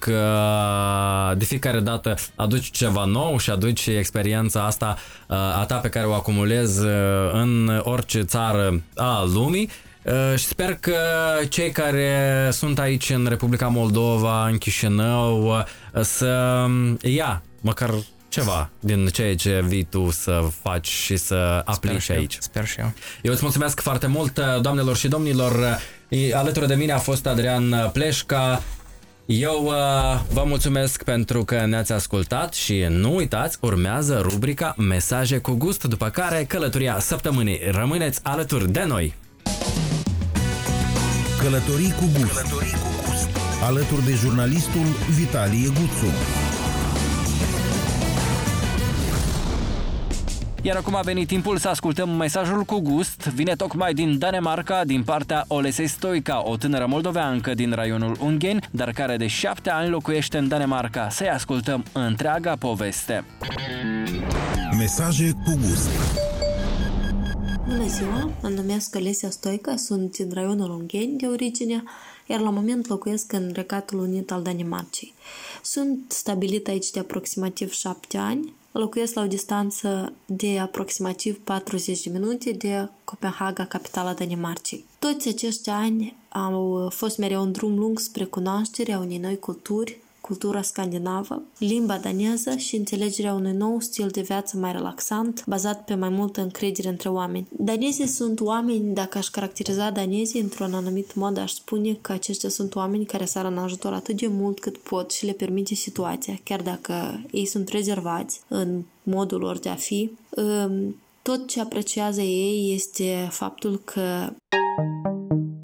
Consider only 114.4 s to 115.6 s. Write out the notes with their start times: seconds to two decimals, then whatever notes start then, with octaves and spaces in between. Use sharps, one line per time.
114.52 G3 G#5 A#5
114.78 D#3
115.05 G3
115.31 D#3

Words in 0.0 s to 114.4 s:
că de fiecare dată aduci ceva nou și aduci experiența asta a ta pe care o acumulezi în orice țară a lumii și sper că cei care sunt aici în Republica Moldova, în Chișinău, să ia măcar ceva din ceea ce vii tu să faci și să aplici sper aici. Sper și eu. Eu îți mulțumesc foarte mult, doamnelor și domnilor. Alături de mine a fost Adrian Pleșca. Eu uh, vă mulțumesc pentru că ne-ați ascultat și nu uitați, urmează rubrica Mesaje cu gust, după care călătoria săptămânii. Rămâneți alături de noi! Călătorii cu gust, Călătorii cu gust. alături de jurnalistul Vitalie Guțu. Iar acum a venit timpul să ascultăm mesajul cu gust. Vine tocmai din Danemarca, din partea Olesei Stoica, o tânără moldoveancă din raionul Ungheni, dar care de șapte ani locuiește în Danemarca. Să-i ascultăm întreaga poveste. Mesaje cu gust. Bună ziua, mă numesc Alesia Stoica, sunt din raionul Ungheni de origine, iar la moment locuiesc în Regatul Unit al Danemarcei. Sunt stabilit aici de aproximativ șapte ani, locuiesc la o distanță de aproximativ 40 de minute de Copenhaga, capitala Danemarcei. Toți acești ani au fost mereu un drum lung spre cunoașterea unei noi culturi, cultura scandinavă, limba daneză și înțelegerea unui nou stil de viață mai relaxant, bazat pe mai multă încredere între oameni. Danezii sunt oameni, dacă aș caracteriza danezii într-un anumit mod, aș spune că aceștia sunt oameni care sar în ajutor atât de mult cât pot și le permite situația, chiar dacă ei sunt rezervați în modul lor de a fi. Tot ce apreciază ei este faptul că